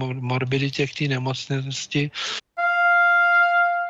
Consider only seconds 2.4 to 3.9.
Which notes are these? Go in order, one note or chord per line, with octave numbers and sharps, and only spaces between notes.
F5